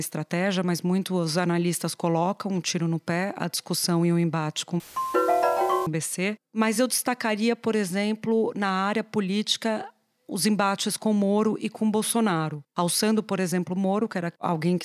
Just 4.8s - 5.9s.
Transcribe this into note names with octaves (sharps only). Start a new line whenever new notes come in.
C6
E4 F#4 B4 C#5
E5 F5 A5
B4 D5 E5 F#5 A#5 B5
F#4 C#5 G5 A#5
F#4 C#5 C6 C#6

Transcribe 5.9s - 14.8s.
o BC. Mas eu destacaria, por exemplo, na área política, os embates com Moro e com Bolsonaro, alçando, por exemplo, Moro, que era alguém que